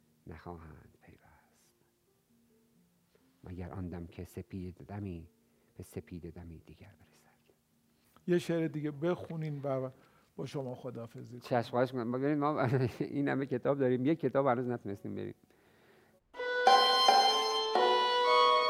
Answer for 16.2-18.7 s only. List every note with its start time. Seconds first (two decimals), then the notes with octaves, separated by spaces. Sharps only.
16.37 B4
16.67 G5 C6
17.08 A4 G5
17.75 F#4 B4
18.26 D#5 C#6